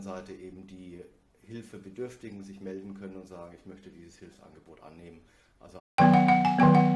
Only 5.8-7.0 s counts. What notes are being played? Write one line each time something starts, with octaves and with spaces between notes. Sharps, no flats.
D#3 F#3 B3 G5
F#5
F#5
G#5
D#3 F#3 B3 G5
F#5